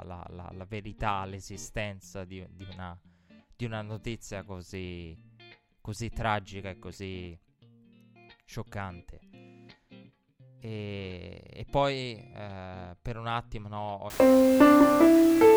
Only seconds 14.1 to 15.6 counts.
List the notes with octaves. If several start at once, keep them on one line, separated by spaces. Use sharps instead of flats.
C4
D4
D4
E4
A4